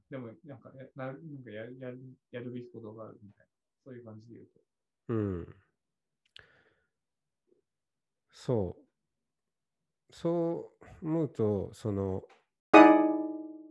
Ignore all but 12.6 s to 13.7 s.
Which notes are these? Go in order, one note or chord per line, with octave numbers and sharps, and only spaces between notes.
D#4 E4 G#4 D5 F#5 D#6